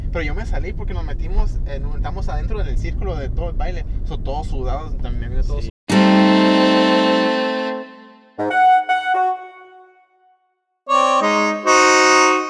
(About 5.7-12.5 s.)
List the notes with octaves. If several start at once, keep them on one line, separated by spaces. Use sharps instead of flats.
G3 A3 C4 D#4
G#2
F#5
F#5
F#4
C4 C#5 D5
G#3 D#4 D#5
D#4 F#4 C5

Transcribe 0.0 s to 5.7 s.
pero yo me salí porque nos metimos, en un- estamos adentro del círculo de todo el baile, so, todos sudados, también me vio todo Sí.